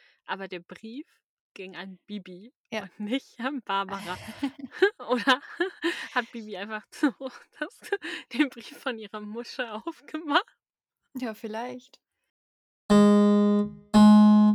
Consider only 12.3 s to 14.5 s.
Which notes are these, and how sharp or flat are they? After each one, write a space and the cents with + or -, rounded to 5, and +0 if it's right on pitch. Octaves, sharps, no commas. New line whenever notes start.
G#3 -15
G#3 +25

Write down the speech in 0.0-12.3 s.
aber der Brief ging an Bibi Ja. und nicht an Barbara. Oder hat Bibi einfach so das den Brief von ihrer Mutter aufgemacht? Ja, vielleicht.